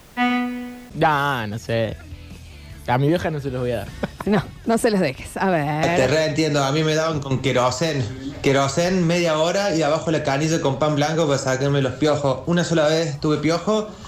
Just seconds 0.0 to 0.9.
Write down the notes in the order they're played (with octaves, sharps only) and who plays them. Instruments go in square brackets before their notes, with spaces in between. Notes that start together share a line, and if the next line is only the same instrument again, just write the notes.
[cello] B3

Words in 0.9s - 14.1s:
No, no sé. A mi vieja no se los voy a dar. No, no se los dejes. A Te ver. reentiendo, a mí me daban con querosén. Querosén media hora y abajo la canilla con pan blanco para sacarme los piojos. Una sola vez tuve piojo